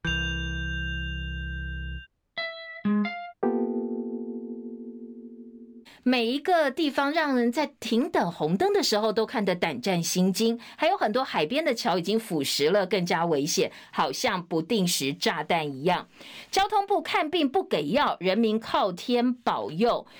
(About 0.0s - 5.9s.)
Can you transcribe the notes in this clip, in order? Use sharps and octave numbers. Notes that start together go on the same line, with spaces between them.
C2 E3 G6 F7
E5
G#3
F5
A#3 B3 F4 G4 A4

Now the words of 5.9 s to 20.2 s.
每一个地方让人在停等红灯的时候都看得胆战心惊，还有很多海边的桥已经腐蚀了，更加危险，好像不定时炸弹一样。交通部看病不给药，人民靠天保佑。